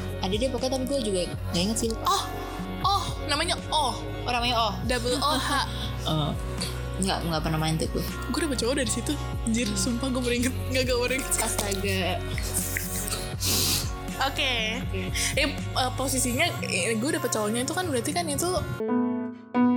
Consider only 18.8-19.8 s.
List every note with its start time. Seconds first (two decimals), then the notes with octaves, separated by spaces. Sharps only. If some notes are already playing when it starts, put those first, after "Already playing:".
Already playing: A3
18.88 B3
19.54 B3